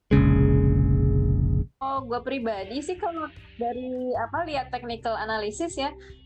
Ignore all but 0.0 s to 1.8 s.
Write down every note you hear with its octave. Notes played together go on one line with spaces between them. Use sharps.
F1 A#1 C#3 G#3